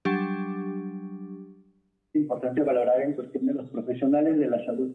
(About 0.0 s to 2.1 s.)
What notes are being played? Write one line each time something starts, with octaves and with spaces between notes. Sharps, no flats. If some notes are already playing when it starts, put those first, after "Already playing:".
F#3 G3 D4 G4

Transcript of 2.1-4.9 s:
importante valorar en cuestión de los profesionales de la salud